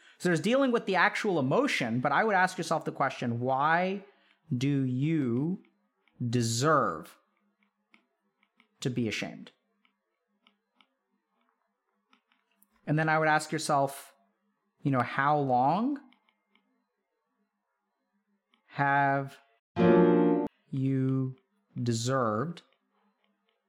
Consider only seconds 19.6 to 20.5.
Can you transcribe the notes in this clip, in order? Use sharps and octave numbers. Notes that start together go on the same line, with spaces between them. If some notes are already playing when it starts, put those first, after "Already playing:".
F3 F#3 A#3 C#4 D4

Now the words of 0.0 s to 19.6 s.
So there's dealing with the actual emotion, but I would ask yourself the question, why do you deserve to be ashamed. And then I would ask yourself, you know, how long have